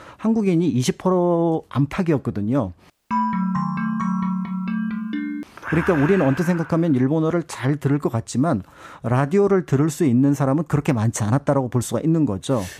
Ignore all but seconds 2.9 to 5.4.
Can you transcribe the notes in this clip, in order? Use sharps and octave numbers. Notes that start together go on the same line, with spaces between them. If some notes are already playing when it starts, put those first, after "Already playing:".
A3 B5
F#3
D#3 C6
A3
F#3 C#6
F#3
F#3
A3
G3
D4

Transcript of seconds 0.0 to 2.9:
한국인이 20% 안팎이었거든요.